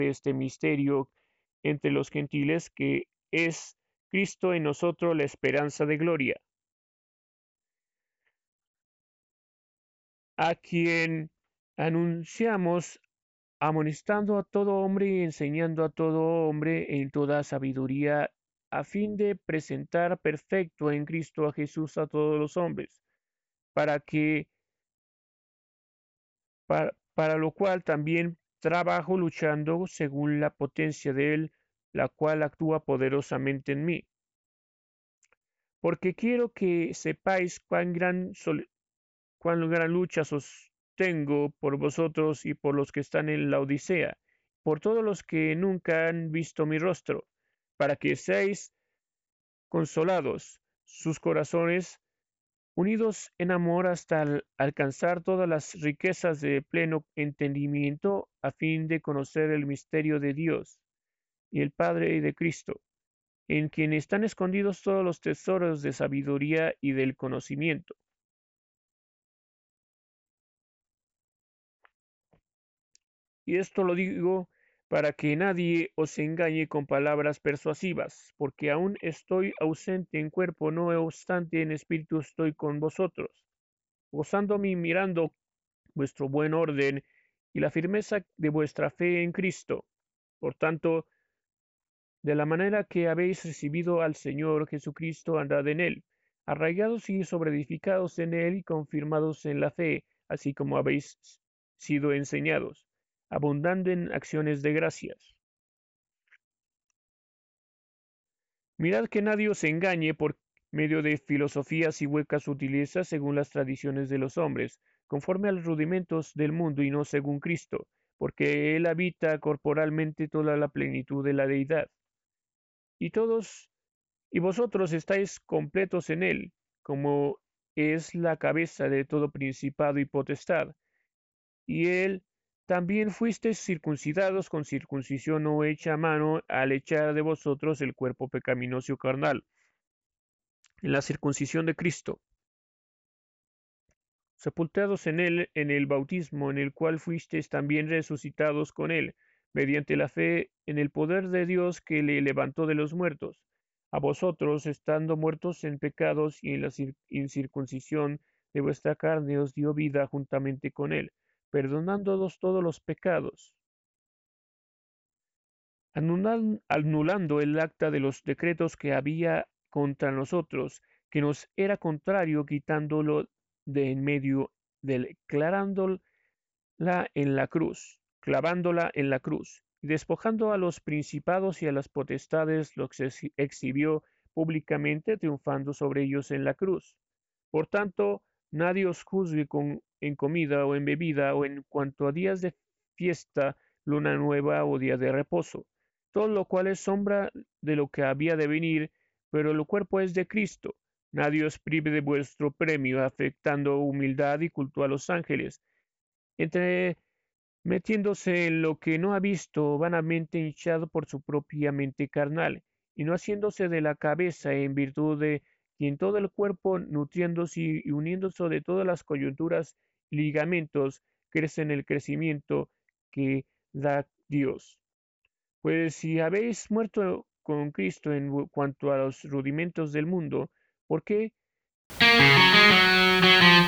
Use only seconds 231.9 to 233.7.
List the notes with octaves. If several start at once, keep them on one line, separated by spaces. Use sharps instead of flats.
A#3
C#3
F#3
G#3
F#3
F#3
F3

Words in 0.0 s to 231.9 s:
de este misterio entre los gentiles, que es Cristo en nosotros la esperanza de gloria. A quien anunciamos amonestando a todo hombre y enseñando a todo hombre en toda sabiduría, a fin de presentar perfecto en Cristo a Jesús a todos los hombres, para que para, lo cual también trabajo luchando según la potencia de Él, la cual actúa poderosamente en mí. Porque quiero que sepáis cuán gran, cuán gran lucha sostengo por vosotros y por los que están en la Odisea, por todos los que nunca han visto mi rostro, para que seáis consolados sus corazones unidos en amor hasta alcanzar todas las riquezas de pleno entendimiento a fin de conocer el misterio de Dios y el Padre de Cristo, en quien están escondidos todos los tesoros de sabiduría y del conocimiento. Y esto lo digo para que nadie os engañe con palabras persuasivas, porque aún estoy ausente en cuerpo, no obstante en espíritu estoy con vosotros, gozándome y mirando vuestro buen orden y la firmeza de vuestra fe en Cristo. Por tanto, de la manera que habéis recibido al Señor Jesucristo, andad en él, arraigados y sobreedificados en él y confirmados en la fe, así como habéis sido enseñados abundando en acciones de gracias. Mirad que nadie os engañe por medio de filosofías y huecas sutilezas según las tradiciones de los hombres, conforme a los rudimentos del mundo y no según Cristo, porque Él habita corporalmente toda la plenitud de la deidad. Y todos y vosotros estáis completos en Él, como es la cabeza de todo principado y potestad. Y Él también fuisteis circuncidados con circuncisión no hecha a mano al echar de vosotros el cuerpo pecaminoso carnal, en la circuncisión de Cristo, sepultados en él en el bautismo en el cual fuisteis también resucitados con él, mediante la fe en el poder de Dios que le levantó de los muertos, a vosotros, estando muertos en pecados y en la incircuncisión de vuestra carne, os dio vida juntamente con él, perdonándonos todos los pecados, anulando el acta de los decretos que había contra nosotros, que nos era contrario, quitándolo de en medio declarándola en la cruz, clavándola en la cruz, y despojando a los principados y a las potestades, los exhibió públicamente, triunfando sobre ellos en la cruz. Por tanto, nadie os juzgue con, en comida o en bebida o en cuanto a días de fiesta, luna nueva o día de reposo, todo lo cual es sombra de lo que había de venir, pero el cuerpo es de Cristo. Nadie os prive de vuestro premio, afectando humildad y culto a los ángeles, entre metiéndose en lo que no ha visto, vanamente hinchado por su propia mente carnal, y no haciéndose de la cabeza en virtud de quien todo el cuerpo, nutriéndose y uniéndose de todas las coyunturas y ligamentos, crece en el crecimiento que da Dios. Pues si habéis muerto con Cristo en cuanto a los rudimentos del mundo, ¿por qué,